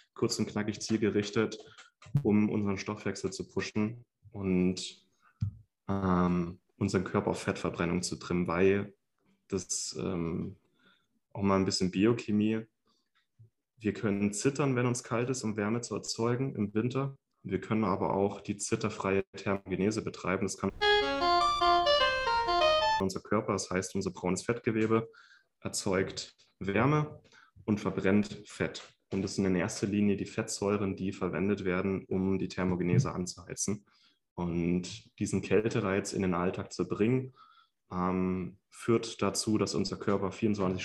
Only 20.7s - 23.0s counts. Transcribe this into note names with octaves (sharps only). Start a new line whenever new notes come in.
G#4
C#4
F4
D6
F4
D5
C5
A#4
F4
D#5
A5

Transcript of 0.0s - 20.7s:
kurz und knackig zielgerichtet, um unseren Stoffwechsel zu pushen und ähm, unseren Körper auf Fettverbrennung zu trimmen, weil das ähm, auch mal ein bisschen Biochemie. Wir können zittern, wenn uns kalt ist, um Wärme zu erzeugen im Winter. Wir können aber auch die zitterfreie Thermogenese betreiben. Das kann